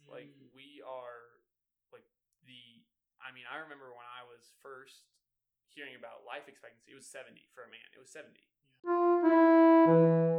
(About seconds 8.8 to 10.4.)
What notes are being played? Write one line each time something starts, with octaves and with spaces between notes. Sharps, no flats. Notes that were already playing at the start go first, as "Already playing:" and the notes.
F4
E4
E3